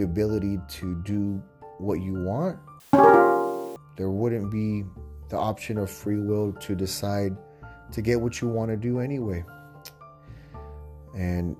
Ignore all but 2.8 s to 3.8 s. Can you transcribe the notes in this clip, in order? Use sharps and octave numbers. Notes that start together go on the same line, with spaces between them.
C#4
G4
A#4
G4
F4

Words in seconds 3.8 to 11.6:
there wouldn't be the option of free will to decide to get what you want to do anyway. And